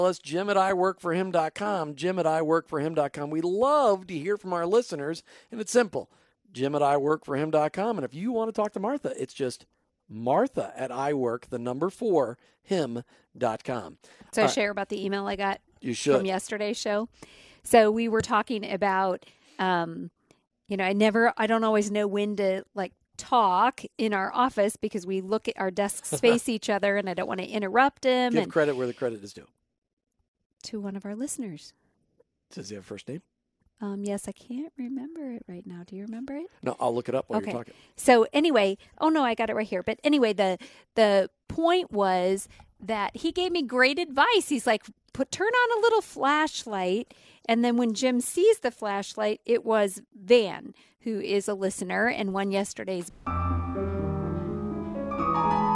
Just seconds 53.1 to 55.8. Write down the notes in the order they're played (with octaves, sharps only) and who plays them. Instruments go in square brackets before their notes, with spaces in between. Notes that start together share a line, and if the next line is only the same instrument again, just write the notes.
[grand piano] F2 D6 E6
F2
G3
D#3
F3
G#3
E4
C#4
D6
E3 C#6 D#6
G#5 A#5
G#3
A5 B5